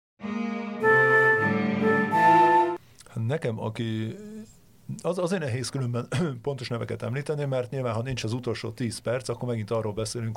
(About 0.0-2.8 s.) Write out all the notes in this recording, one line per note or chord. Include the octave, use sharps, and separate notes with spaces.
G#3 A#3
C3 A4
A2 D3 G3
A4
E3 F4 A5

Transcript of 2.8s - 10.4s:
Nekem, aki az azért nehéz különben pontos neveket említeni, mert nyilván, ha nincs az utolsó 10 perc, akkor megint arról beszélünk,